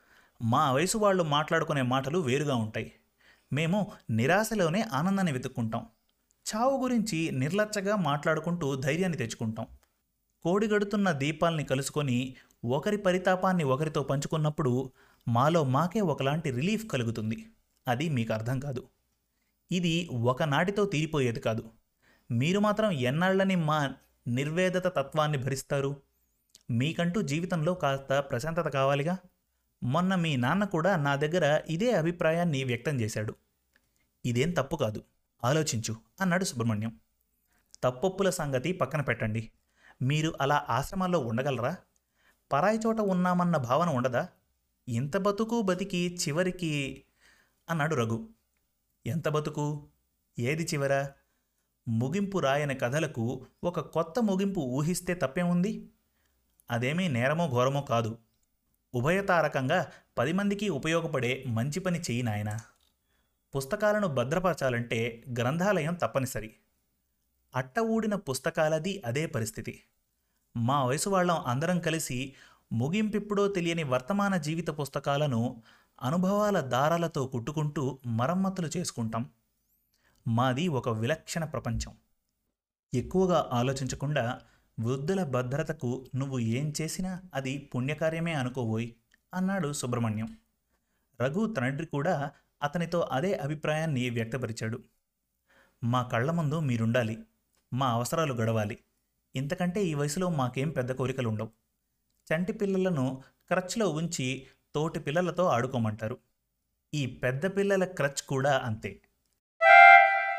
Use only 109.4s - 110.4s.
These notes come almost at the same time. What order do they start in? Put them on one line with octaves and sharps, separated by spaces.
E5 G5 F5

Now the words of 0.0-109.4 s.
మా వయసు వాళ్ళు మాట్లాడుకునే మాటలు వేరుగా ఉంటాయి. మేము నిరాశలోనే ఆనందాన్ని వెతుక్కుంటాం. చావు గురించి నిర్లచ్చగా మాట్లాడుకుంటూ ధైర్యాన్ని తెచ్చుకుంటాం. కోడిగడుతున్న దీపాల్ని కలుసుకొని ఒకరి పరితాపాన్ని ఒకరితో పంచుకున్నప్పుడు మాలో మాకే ఒకలాంటి రిలీఫ్ కలుగుతుంది. అది మీకు అర్థం కాదు. ఇది ఒకనాటితో తీరిపోయేది కాదు. మీరు మాత్రం ఎన్నాళ్ళని మా నిర్వేదత తత్వాన్ని భరిస్తారు? మీకంటూ జీవితంలో కాస్త ప్రశాంతత కావాలిగా? మొన్న మీ నాన్న కూడా నా దగ్గర ఇదే అభిప్రాయాన్ని వ్యక్తం చేశాడు. ఇదేం తప్పు కాదు. ఆలోచించు అన్నాడు సుబ్రహ్మణ్యం. తప్పొప్పుల సంగతి పక్కన పెట్టండి. మీరు అలా ఆశ్రమాల్లో ఉండగలరా? పరాయి చోట ఉన్నామన్న భావన ఉండదా? ఇంత బతుకు బతికి చివరికి అన్నాడు రఘు. ఎంత బతుకు? ఏది చివరా? ముగింపు రాయని కథలకు ఒక కొత్త ముగింపు ఊహిస్తే తప్పేముంది అదేమీ నేరమో ఘోరమో కాదు. ఉభయతారకంగా పది మందికి ఉపయోగపడే మంచి పని చెయ్యి నాయన. పుస్తకాలను భద్రపరచాలంటే గ్రంథాలయం తప్పనిసరి. అట్ట ఊడిన పుస్తకాలది అదే పరిస్థితి. మా వయసు వాళ్ళం అందరం కలిసి ముగింపిప్పుడో తెలియని వర్తమాన జీవిత పుస్తకాలను అనుభవాల దారాలతో కుట్టుకుంటూ మరమ్మతులు చేసుకుంటాం. మాది ఒక విలక్షణ ప్రపంచం. ఎక్కువగా ఆలోచించకుండా వృద్ధుల భద్రతకు నువ్వు ఏం చేసినా అది పుణ్యకార్యమే అనుకోబోయ్ అన్నాడు సుబ్రహ్మణ్యం. రఘు తండ్రి కూడా అతనితో అదే అభిప్రాయాన్ని వ్యక్తపరిచాడు. మా కళ్ళ ముందు మీరుండాలి మా అవసరాలు గడవాలి. ఇంతకంటే ఈ వయసులో మాకేం పెద్ద కోరికలు ఉండవు చంటి పిల్లలను క్రచ్లో ఉంచి తోటి పిల్లలతో ఆడుకోమంటారు. ఈ పెద్ద పిల్లల క్రచ్ కూడా అంతే.